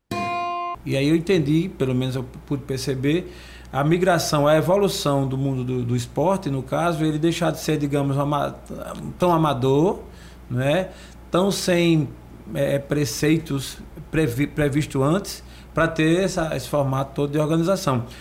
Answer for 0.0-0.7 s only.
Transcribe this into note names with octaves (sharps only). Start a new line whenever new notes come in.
F4